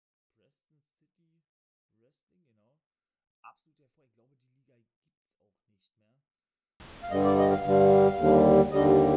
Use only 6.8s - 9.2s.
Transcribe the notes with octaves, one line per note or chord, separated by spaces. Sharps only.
F5
G2 D3 G3 D#5
D5
D#5
F5
G2 D3 G3
D#2 D3 G3
D#2 D3 G3 D#5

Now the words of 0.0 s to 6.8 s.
Preston City Wrestling, genau. Absolut hervor. Ich glaube, die Liga gibt es auch nicht mehr.